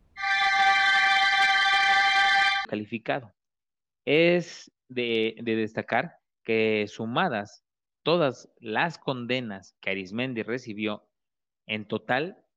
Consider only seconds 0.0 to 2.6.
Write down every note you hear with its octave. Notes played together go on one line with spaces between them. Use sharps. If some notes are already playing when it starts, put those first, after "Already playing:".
G5 D6 G6 A6 B6 C7